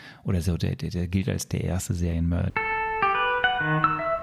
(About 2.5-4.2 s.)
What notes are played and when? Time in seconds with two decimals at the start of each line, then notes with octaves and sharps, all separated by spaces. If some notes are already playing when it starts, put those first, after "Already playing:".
2.57 A4
3.02 G4
3.15 B4
3.44 F#5
3.61 D#3
3.84 E6
3.99 E5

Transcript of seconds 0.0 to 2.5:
oder so, der, der, der gilt als der erste Serienmörder,